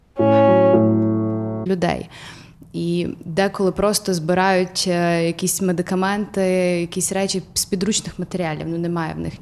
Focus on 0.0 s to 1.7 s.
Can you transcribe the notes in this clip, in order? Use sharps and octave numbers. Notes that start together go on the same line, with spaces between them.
A2 C#4
F#3
A2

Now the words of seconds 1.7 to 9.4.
людей. І деколи просто збирають е, якісь медикаменти, якісь речі з підручних матеріалів. Ну немає в них